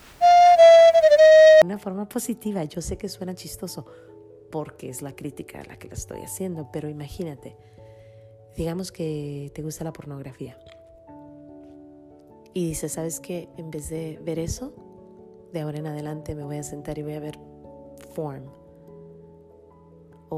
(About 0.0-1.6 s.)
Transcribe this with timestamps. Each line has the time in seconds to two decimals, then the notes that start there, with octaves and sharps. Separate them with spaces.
0.22 F5
0.58 E5
0.93 E5
1.02 D#5
1.10 D5
1.18 D#5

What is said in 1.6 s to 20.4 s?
una forma positiva. Yo sé que suena chistoso porque es la crítica a la que la estoy haciendo, pero imagínate, digamos que te gusta la pornografía y dice, ¿sabes qué? En vez de ver eso, de ahora en adelante me voy a sentar y voy a ver form. O